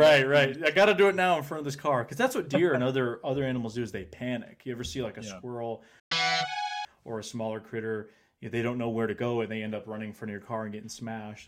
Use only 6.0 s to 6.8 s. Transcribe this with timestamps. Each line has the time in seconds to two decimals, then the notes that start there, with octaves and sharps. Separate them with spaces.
6.12 E3 F#5
6.43 G#5